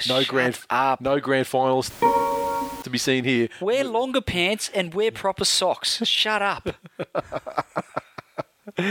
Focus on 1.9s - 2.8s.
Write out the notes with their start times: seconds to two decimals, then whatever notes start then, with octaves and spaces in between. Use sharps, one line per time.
2.02 C#4 A#4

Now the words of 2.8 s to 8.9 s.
to be seen here. Wear longer pants and wear proper socks. Shut up.